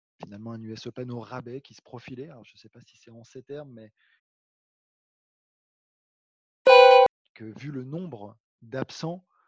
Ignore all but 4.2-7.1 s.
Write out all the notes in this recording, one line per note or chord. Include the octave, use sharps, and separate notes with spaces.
B4 C5 G5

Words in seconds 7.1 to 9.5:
que vu le nombre d'absents